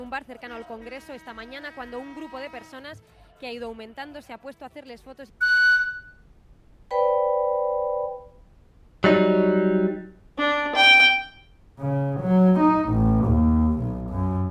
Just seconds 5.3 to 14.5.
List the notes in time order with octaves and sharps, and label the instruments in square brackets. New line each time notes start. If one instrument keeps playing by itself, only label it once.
[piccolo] F#6
[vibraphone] B4 C5 D5 G5 B5
[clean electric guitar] F#3 G3 D#4
[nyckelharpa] D4
G5
[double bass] C#3
F#3
D#4
A1
D#2
B1
F#2